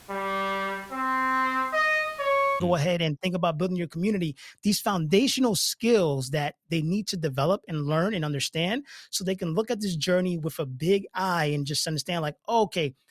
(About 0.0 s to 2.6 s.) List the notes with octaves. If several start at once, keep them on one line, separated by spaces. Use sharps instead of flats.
G3
C4
D#5
C#5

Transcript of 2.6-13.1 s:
go ahead and think about building your community. These foundational skills that they need to develop and learn and understand so they can look at this journey journey with a big eye and just understand like, okay,